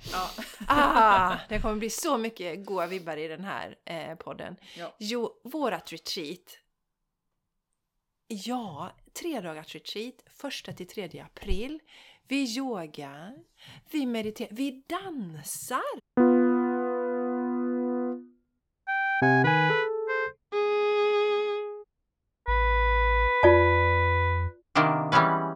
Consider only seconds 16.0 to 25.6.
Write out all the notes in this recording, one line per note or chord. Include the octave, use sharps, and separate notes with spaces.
B3 F4
G5
C3 F#5 G#5
D#3 B4 G#5
G#4 A4
C5
G#4
A1 B4
F2 F4 D5 A5
C3 D#3 A#3 B3 D4
E3 G3 G#3 B3 C#4 B4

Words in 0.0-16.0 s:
Ja. Ah, det kommer bli så mycket goa vibbar i den här eh, podden. Ja. Jo, vårat retreat. Ja, tre dagars retreat, första till tredje april. Vi yogar, vi mediterar, vi dansar.